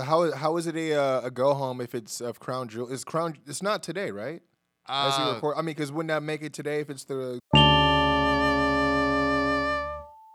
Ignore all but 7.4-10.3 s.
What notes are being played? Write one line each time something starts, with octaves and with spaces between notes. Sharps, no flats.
D2 C#3 D5 A5 F7 G7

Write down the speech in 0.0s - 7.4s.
How how is it a uh, a go home if it's of Crown Jewel? Is Crown? It's not today, right? As we Uh, record, I mean, because wouldn't that make it today if it's the,